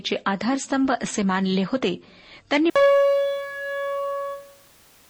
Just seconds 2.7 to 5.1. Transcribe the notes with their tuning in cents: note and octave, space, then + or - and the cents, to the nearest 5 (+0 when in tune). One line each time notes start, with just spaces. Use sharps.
C#5 +15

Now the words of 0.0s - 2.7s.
जे आधारस्तंभ असे मानले होते त्यांनी